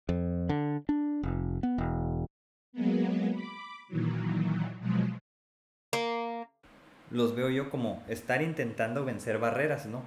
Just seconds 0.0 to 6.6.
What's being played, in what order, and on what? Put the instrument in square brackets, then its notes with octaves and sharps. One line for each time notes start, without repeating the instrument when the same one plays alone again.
[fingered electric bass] F2
D3
D4
F1
B3
E1
[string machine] F#3 G#3 A#3 B3
B5 D6
A#2 D#3 E3 F#3
B2 F3 F#3 G#3
[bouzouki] A#3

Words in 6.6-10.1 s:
los veo yo como estar intentando vencer barreras, ¿no?